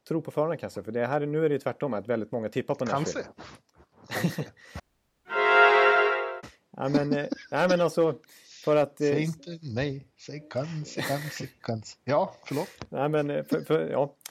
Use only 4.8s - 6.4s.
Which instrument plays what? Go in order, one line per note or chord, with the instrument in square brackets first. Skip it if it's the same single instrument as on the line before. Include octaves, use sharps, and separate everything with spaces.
[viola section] F#4 G#4 A#4 C5 E5 F5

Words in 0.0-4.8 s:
tror på förhand kanske. För det här, nu är det tvärtom att väldigt många tippar på Nashville. Kanske.